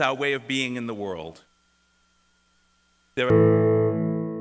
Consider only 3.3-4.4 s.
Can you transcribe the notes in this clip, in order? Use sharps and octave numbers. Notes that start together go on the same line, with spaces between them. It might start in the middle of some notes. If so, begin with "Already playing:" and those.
Already playing: A2 E3